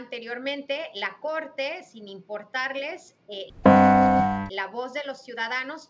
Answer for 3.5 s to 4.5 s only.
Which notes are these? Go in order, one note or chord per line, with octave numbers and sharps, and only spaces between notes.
G2 C4 C5 D#5 F#5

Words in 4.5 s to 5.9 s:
la voz de los ciudadanos,